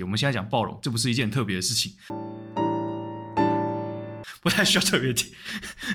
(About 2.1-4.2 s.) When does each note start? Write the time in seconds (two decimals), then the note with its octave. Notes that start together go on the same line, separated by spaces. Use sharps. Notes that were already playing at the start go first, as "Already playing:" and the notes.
Already playing: A2 E3 G3 D4 A5
2.56 A2 E3 G3 D4 A#5
3.37 A2 E3 G3 D4 A5